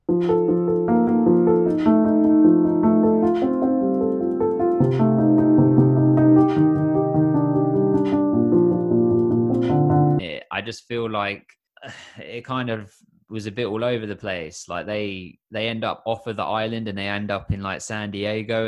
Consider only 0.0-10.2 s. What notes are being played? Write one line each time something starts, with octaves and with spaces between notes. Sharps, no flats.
F3
A4
F3
A4
A#3
A#3
F3
A4
D#4
A3
D#4
D#4
F3
D#4
A3
A4
F4
C4
C4
G3
A4
F4
A4
F4
C3
A3
D#4
D#4
C3
C3
D#4
D#4
G4
D#3
D#3
G4
D#3
D4
G4
G3
D4
D4
A#2
F3
F3
A#2
A#2
A#2
C4
D3
D3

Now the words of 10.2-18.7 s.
it. I just feel like it kind of was a bit all over the place. Like they they end up off of the island and they end up in like San Diego